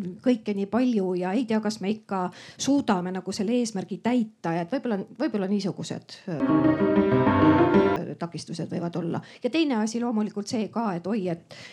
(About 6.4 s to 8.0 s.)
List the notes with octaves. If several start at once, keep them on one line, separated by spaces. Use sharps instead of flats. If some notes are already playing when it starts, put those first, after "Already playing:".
Already playing: C3 C#4
D#3
D#4
G3
G3
C3
G2
D#3
F4
G3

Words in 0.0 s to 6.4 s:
kõike nii palju ja ei tea, kas me ikka suudame nagu selle eesmärgi täita, et võib-olla, võib-olla niisugused